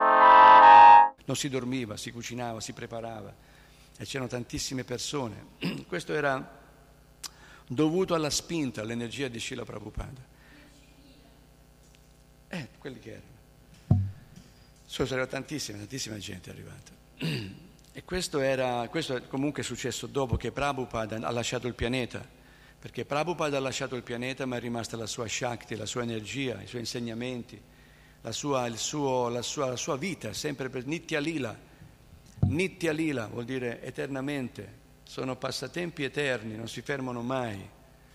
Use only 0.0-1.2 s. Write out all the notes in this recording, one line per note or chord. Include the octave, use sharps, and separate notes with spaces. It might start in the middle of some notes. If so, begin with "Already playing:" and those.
Already playing: A3 C4 D#4
A5 B5
G#5 A#5